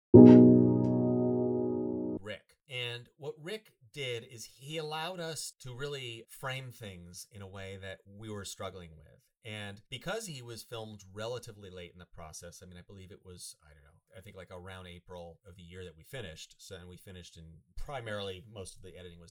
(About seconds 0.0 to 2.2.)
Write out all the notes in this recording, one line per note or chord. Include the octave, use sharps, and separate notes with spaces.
B2 F#3 B3 D#4 G#4